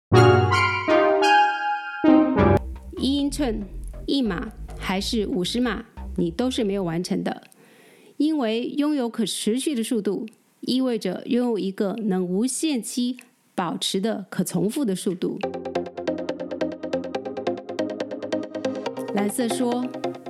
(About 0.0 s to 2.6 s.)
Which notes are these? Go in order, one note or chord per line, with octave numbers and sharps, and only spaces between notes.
G2 A#2 F#4 G#4 F6
B5 C6 F6 C#7 D7
D#4 F4 G4
G#5 F6 G6 D#7
C4 D#4
C#2 F#2 G3 G#3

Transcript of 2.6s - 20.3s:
一英寸、一码还是五十码，你都是没有完成的。”因为拥有可持续的速度，意味着拥有一个能无限期保持的可重复的速度。蓝色说